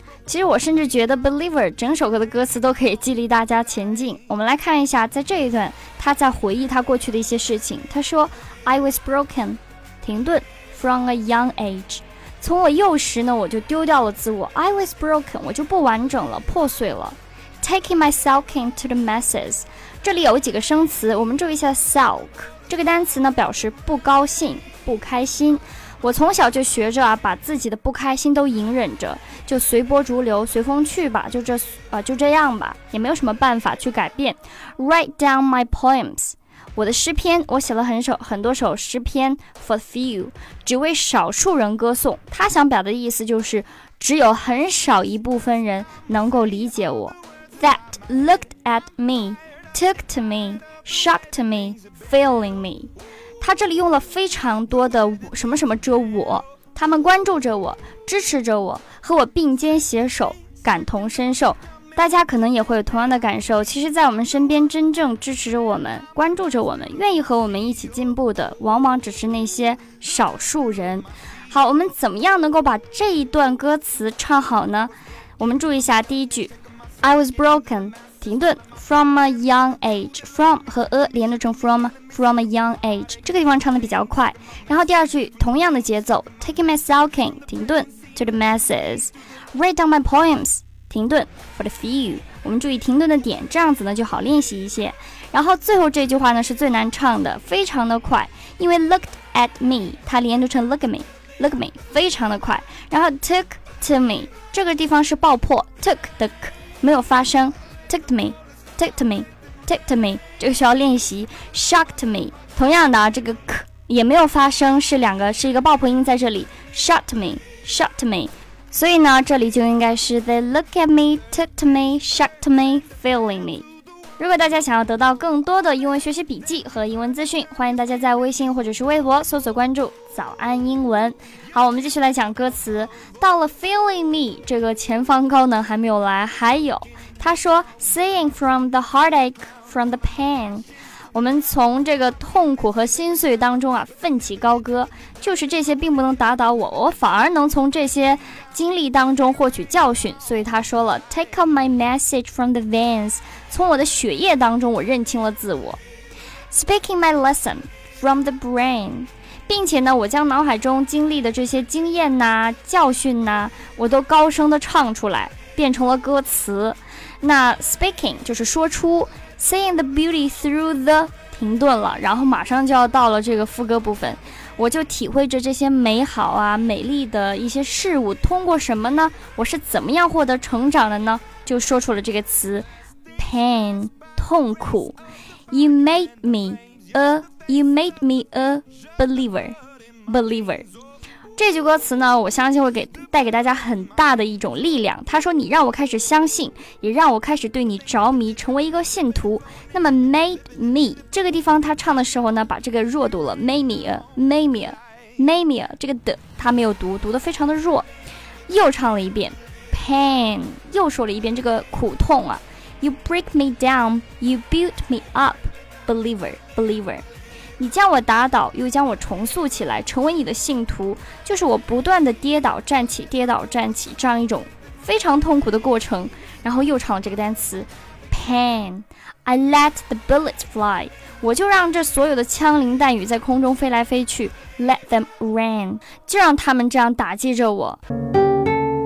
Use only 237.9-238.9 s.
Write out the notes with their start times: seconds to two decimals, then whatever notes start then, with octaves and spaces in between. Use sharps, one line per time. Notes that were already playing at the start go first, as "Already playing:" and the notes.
Already playing: D2 C#3 A#3 C#4
238.14 G4
238.46 A4